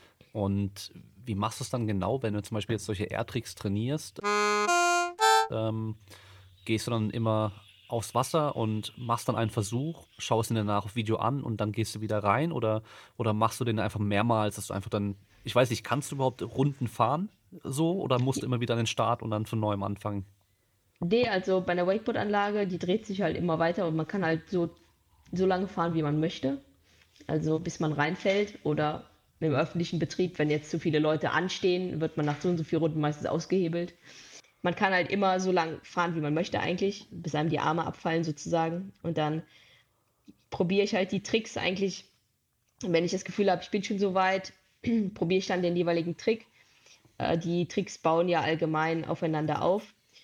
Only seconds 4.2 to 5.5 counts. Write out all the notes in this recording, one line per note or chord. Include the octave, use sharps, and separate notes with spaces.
G#3
F4
A4 G5